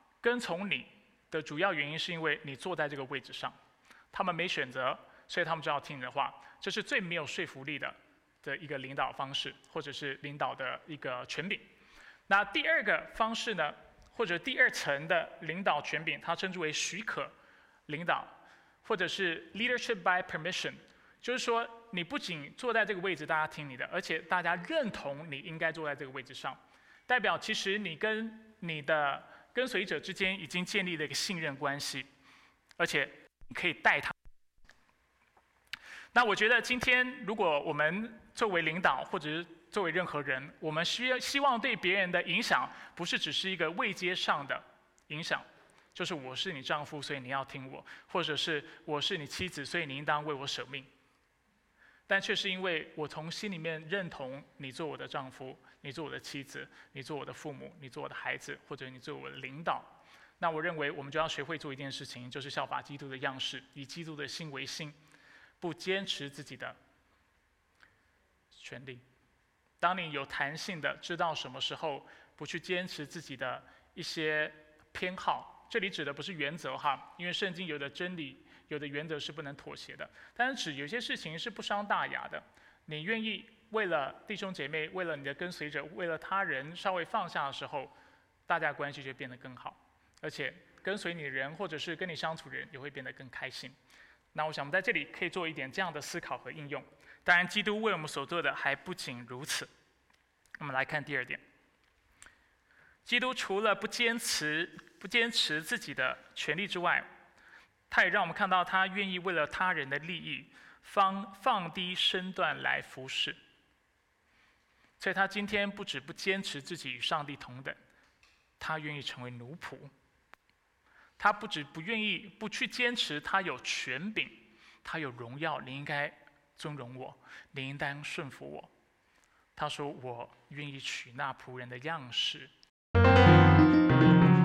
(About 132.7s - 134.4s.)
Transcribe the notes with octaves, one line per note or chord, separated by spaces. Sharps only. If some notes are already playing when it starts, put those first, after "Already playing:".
F#2 A#3
C4
F#2
B3
D#3 F3
D#3
D#4
D#4
C3 D#3
D#3
F3
D#3
C#3 F#3